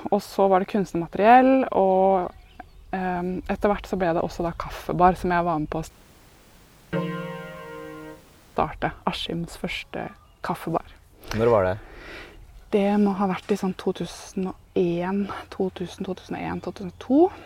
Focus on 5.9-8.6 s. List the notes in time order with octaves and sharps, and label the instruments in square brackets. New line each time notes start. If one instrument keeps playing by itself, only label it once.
[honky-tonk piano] D#3 C5 [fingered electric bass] F3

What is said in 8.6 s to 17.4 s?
starte. Askims første kaffebar. Når var det? Det må ha vært i sånn 2001, 2000, 2001, 2002.